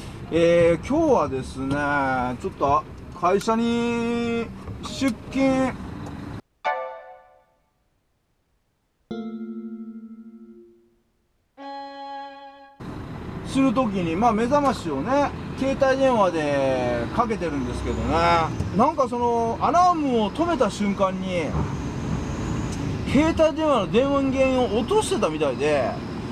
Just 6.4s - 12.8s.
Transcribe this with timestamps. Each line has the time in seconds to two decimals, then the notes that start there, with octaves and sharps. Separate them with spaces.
6.65 C5 D5 E5 F#5 A5 D6
9.11 A3 A#3 F4
11.57 C#4 G#5